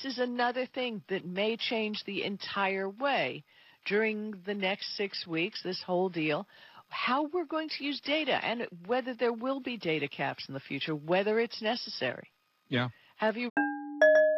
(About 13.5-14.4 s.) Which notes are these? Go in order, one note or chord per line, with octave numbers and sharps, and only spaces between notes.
D4
D#5
D#5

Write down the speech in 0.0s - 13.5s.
is another thing that may change the entire way during the next six weeks, this whole deal, how we're going to use data and whether there will be data caps in the future, whether it's necessary. Yeah. Have you